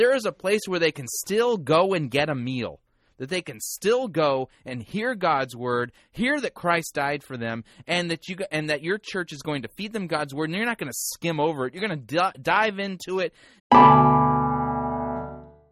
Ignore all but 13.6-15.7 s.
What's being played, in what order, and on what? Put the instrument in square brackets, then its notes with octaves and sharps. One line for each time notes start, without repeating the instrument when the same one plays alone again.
[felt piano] D2 B2 [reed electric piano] G#5 D6 [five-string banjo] A5 B5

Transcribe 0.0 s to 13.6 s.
there is a place where they can still go and get a meal that they can still go and hear God's word, hear that Christ died for them, and that you and that your church is going to feed them God's word, and you're not going to skim over it. You're going to d- dive into it,